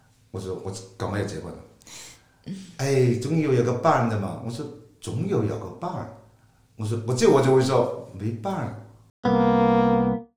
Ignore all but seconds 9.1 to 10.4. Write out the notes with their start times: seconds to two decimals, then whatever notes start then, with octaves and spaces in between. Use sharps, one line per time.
9.25 C2 A#3 B3